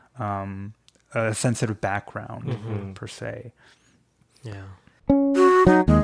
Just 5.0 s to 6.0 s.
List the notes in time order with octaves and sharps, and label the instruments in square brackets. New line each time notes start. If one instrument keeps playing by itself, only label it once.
[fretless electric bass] C#4
[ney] F#4
[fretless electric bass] F#3 [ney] D#4
[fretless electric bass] D#2 [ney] G#3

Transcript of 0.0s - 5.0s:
um, a sensitive background per se. Yeah.